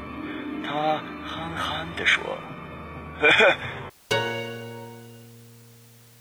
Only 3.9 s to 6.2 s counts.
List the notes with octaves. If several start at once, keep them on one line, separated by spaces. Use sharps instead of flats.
A#2 C#5 F#5 A#5